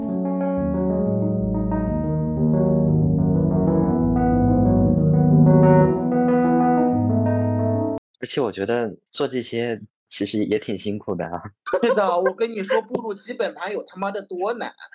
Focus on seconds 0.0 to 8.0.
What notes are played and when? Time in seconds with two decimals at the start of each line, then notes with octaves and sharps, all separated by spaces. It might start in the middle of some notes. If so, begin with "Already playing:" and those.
Already playing: A3 C#4
0.09 F#3
0.25 C#4
0.41 C#4
0.57 D#2
0.74 F#3
0.90 G#3
1.06 A2
1.22 D#4
1.39 A1
1.54 D#4
1.71 D#4
1.87 D#2
2.04 D#3
2.20 D#2
2.37 D#2
2.53 F#3
2.69 D#2
2.85 G#1
3.02 F#2
3.18 F#2
3.35 E3
3.50 F#2
3.67 E3
3.83 B3
4.00 A1
4.16 B3
4.32 G#2
4.49 G#2
4.65 F#3
4.80 D#2
4.97 D#3
5.13 B3
5.30 D#2
5.46 F#3
5.63 F#3
5.80 E3
5.96 B3
6.11 B3
6.28 B3
6.44 E3
6.60 B3
6.77 D#4
6.93 G#2
7.09 A3
7.26 D#4
7.42 D#4
7.59 A3
7.75 C#4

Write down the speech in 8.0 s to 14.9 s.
而且我觉得做这些其实也挺辛苦的啊。是的，我跟你说，步入基本盘有他妈的多难，